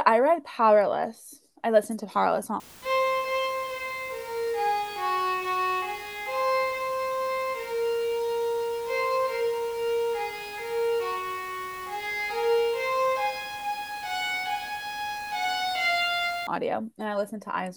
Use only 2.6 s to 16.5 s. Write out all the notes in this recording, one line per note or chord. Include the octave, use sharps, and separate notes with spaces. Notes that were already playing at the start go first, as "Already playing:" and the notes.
C5
C5
C5
A#4
G#4
F#4
F#4
G#4
C5
C5
A#4
C5
A#4
A#4
G#4
A#4
F#4
G#4
A#4
C5
G#5
G#5
F#5
G#5
F#5
F5